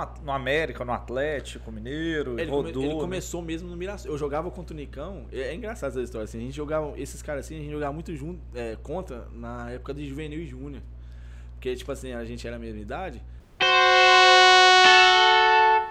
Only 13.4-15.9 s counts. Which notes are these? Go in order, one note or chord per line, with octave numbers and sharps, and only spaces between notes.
F#4 C5
A4